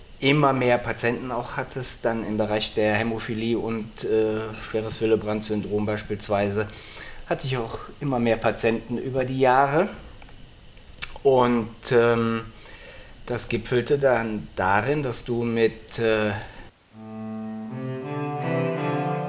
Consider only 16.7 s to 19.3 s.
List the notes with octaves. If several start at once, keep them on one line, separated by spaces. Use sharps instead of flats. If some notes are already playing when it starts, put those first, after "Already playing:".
A2
C3
D3
C3 E3
D3 F3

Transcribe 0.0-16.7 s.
immer mehr Patienten auch hattest, dann im Bereich der Hämophilie und äh, schweres Willebrand-Syndrom beispielsweise, hatte ich auch immer mehr Patienten über die Jahre. Und ähm, das gipfelte dann darin, dass du mit äh,